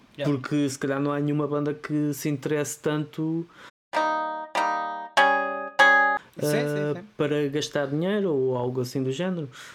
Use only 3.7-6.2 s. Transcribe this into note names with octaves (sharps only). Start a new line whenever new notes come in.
G3 A#3 D#4
G3 A#3 D#4
G3 C#4 G#4
G3 C#4 G#4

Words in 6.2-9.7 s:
Sim, sim, ah, sim. para gastar dinheiro ou algo assim do género.